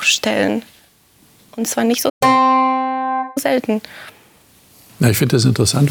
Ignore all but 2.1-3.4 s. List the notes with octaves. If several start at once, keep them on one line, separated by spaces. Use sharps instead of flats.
C4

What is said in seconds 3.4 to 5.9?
selten. Ja, ich finde das interessant,